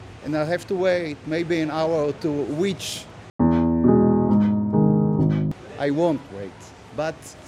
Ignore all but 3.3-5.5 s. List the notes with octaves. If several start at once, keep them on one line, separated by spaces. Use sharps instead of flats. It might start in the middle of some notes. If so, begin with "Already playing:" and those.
E2
B2 G#3
G#2
D#3 G#3
G#1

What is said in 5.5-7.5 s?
I won't wait. But